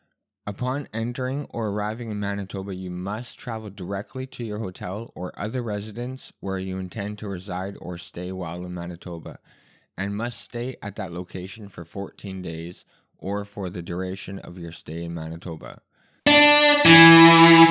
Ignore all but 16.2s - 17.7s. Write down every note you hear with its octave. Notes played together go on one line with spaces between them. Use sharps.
D4
E3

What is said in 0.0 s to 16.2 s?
Upon entering or arriving in Manitoba, you must travel directly to your hotel or other residence where you intend to reside or stay while in Manitoba, and must stay at that location for 14 days or for the duration of your stay in Manitoba.